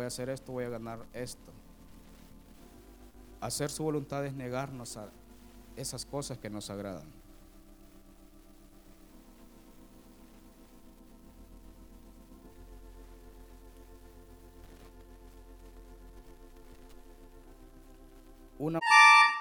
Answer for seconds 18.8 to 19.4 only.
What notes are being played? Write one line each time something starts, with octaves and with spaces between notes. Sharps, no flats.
A5 A#5 D6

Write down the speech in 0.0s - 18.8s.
a hacer esto, voy a ganar esto. Hacer su voluntad es negarnos a esas cosas que nos agradan. Una